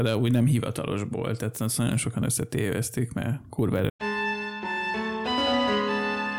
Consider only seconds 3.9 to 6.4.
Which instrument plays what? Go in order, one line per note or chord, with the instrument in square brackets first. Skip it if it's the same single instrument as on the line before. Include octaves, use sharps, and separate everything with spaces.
[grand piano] G#3 [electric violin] A5
[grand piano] F#3 [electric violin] A5
[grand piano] A3
[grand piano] B3 [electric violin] B5
[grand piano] C#4
B3
G#3
[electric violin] A5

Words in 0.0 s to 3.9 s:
de úgy nem hivatalos bolt, tehát azt nagyon sokan összetévezték, mert kurvára